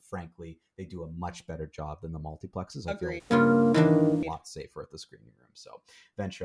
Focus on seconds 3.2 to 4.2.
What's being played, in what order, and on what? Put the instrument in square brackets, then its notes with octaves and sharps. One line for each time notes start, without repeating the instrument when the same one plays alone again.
[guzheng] G2 C#3 F4 [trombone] A#3
[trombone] D#3 [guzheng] E3 A#3 D4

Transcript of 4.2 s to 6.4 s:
feel a lot safer at the screening room. So venture